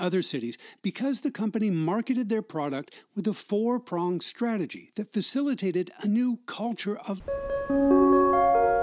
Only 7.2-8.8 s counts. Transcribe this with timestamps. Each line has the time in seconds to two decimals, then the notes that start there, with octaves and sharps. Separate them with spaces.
7.28 C#5
7.50 C#5
7.70 C#4
7.91 F#4
8.13 C#5
8.33 F5
8.55 A#4